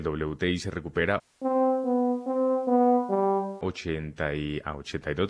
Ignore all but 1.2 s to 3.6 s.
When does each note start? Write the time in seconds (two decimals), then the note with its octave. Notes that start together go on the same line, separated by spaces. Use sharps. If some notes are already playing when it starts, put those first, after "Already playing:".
1.42 C4
1.84 B3
2.27 C4
2.67 B3
3.10 G3